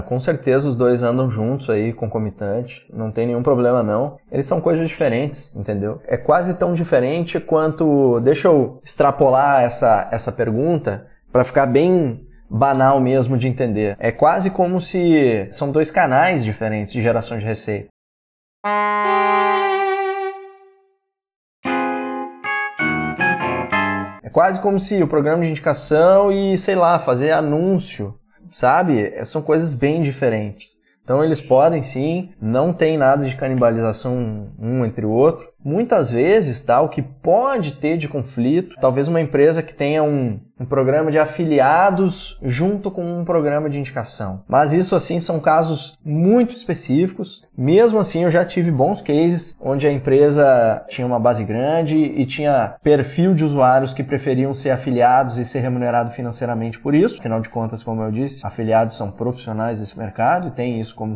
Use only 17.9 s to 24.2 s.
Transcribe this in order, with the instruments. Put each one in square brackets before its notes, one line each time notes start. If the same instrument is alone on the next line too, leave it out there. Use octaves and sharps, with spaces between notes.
[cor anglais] G#3
[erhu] G4
[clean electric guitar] C4 F4 G#4 B4 F5
G#4 C#5
D#2 A2 D#4 F#4 F#5
C2 F3 F#3 A4 G#5
F2 B2 D3 F3 A3 F4
G2 G#4 D#5 E5 A5 C6